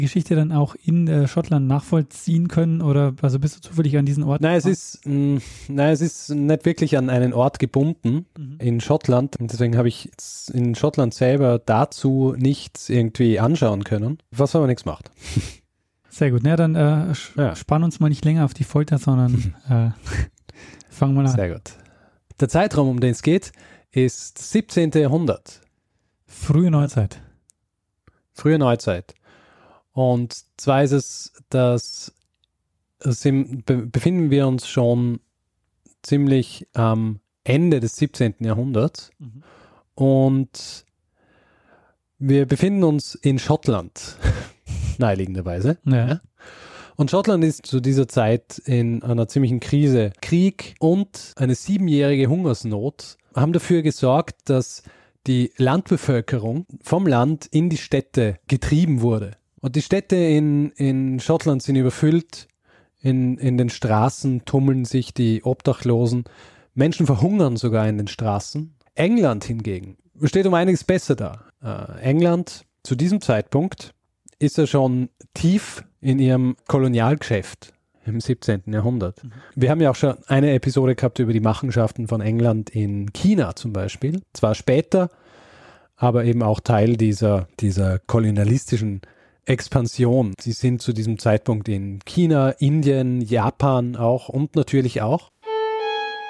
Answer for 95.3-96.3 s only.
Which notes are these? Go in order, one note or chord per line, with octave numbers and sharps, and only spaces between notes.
A4
G#5